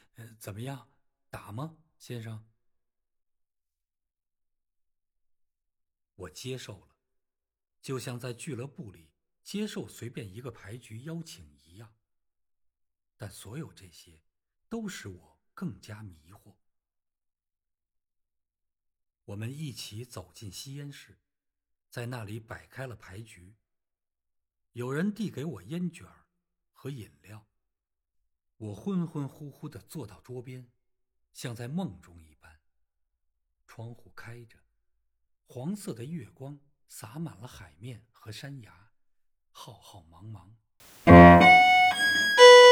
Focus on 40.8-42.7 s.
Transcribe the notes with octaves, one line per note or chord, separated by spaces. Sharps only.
F2
F#5
G#6
B4